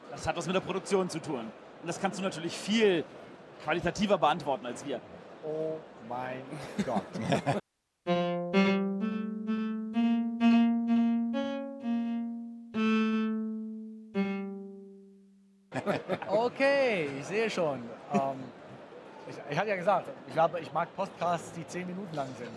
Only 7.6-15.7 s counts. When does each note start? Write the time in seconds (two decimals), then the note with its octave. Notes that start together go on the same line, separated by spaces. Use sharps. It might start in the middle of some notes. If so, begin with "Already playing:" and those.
8.07 F3
8.53 G3
9.01 A3
9.47 A3
9.94 A#3
10.41 A#3
10.88 A#3
11.34 C#4
11.81 A#3
12.74 A3
14.15 G3